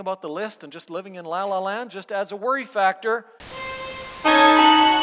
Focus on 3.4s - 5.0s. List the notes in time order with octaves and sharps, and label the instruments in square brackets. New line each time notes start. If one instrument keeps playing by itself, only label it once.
[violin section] C5
[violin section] C#4 A4 G#6 [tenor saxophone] D#4 [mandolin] A5
[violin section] F#4 F#6 [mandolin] A5 B5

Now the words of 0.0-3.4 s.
about the list and just living in la la land just adds a worry factor